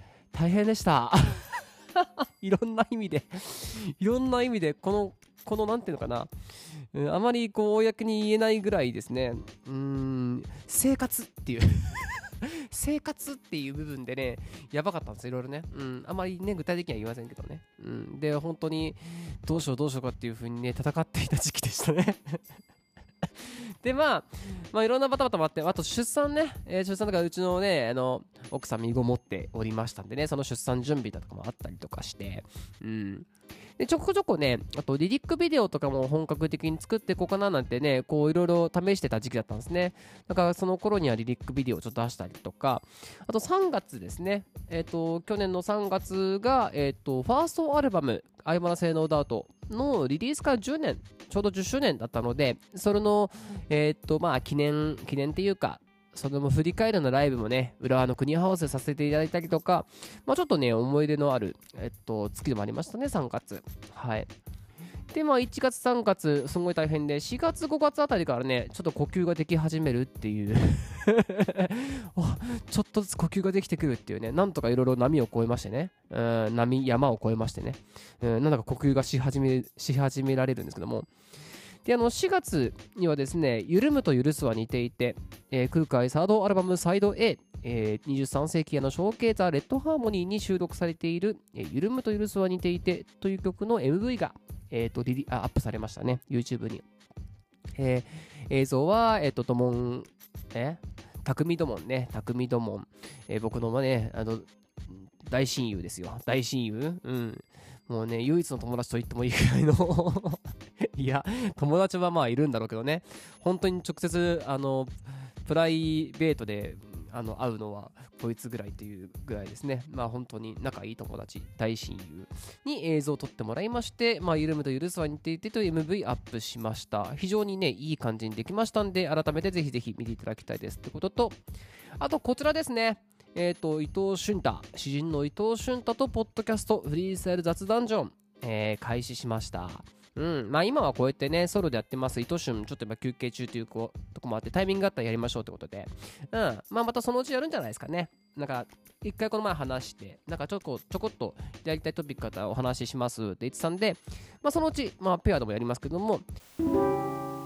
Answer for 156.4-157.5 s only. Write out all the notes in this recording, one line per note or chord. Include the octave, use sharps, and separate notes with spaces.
E4
C#4
G4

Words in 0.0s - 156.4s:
大変でした。いろんな意味でいろんな意味で、この、この、なんていうのかな、うん、あまりこう、公に言えないぐらいですね、うん、生活っていう生活っていう部分でね、やばかったんですいろいろね。うん、あまりね、具体的には言いませんけどね。うん、で、本当に、どうしようどうしようかっていう風にね、戦っていた時期でしたねで、まあ、まあ、いろんなバタバタもあって、あと出産ね、えー、出産とかうちのね、あの、奥さん身ごもっておりましたんでね、その出産準備だとかもあったりとかして、うん。で、ちょこちょこね、あとリリックビデオとかも本格的に作っていこうかななんてね、こういろいろ試してた時期だったんですね。だからその頃にはリリックビデオをちょっと出したりとか、あと3月ですね、えっ、ー、と、去年の3月が、えっ、ー、と、ファーストアルバム、アイマナ性能ダートのリリースから10年、ちょうど10周年だったので、それの、えっ、と、まあ、記念、記念っていうか、その振り返るのライブもね、浦和の国ハウスさせていただいたりとか、まあちょっとね、思い出のある、えっと、月でもありましたね、3月。はい。で、まあ、1月、3月、すごい大変で、4月、5月あたりからね、ちょっと呼吸ができ始めるっていう。ちょっとずつ呼吸ができてくるっていうね、なんとかいろいろ波を越えましてね、うん、波、山を越えましてね、うん、なんだか呼吸がし始め、し始められるんですけども、で、あの、4月にはですね、緩むと許すは似ていて、えー、空海サードアルバムサイド A、えー、23世紀への小径ザ・レッドハーモニーに収録されている、えー、緩むと許すは似ていてという曲の MV が、えーと、リリアップされましたね、YouTube に。えー、映像は、えっ、ー、と、ドモン、え匠ドモンね、匠ドモン。えー、僕のね、あの、大親友ですよ。大親友？うん。もうね、唯一の友達と言ってもいいくらいのいや、友達はまあいるんだろうけどね。本当に直接、あの、プライベートで、あの、会うのはこいつぐらいっていうぐらいですね。まあ本当に仲いい友達、大親友 に映像を撮ってもらいまして、まあ緩むと許すは似ていてという MV アップしました。非常にね、いい感じにできましたんで、改めてぜひぜひ見ていただきたいですってことと、あとこちらですね。えっ、ー、と、伊藤俊太、詩人の伊藤俊太とポッドキャストフリースタイル雑談ジョン、えー、開始しました。うん。まあ今はこうやってね、ソロでやってます。伊藤俊、ちょっと今休憩中というとこもあって、タイミングがあったらやりましょうってことで。うん。まあまたそのうちやるんじゃないですかね。なんか、一回この前話して、なんかちょこちょこっとやりたいトピックからお話ししますって言ってたんで、まあそのうち、まあペアでもやりますけども、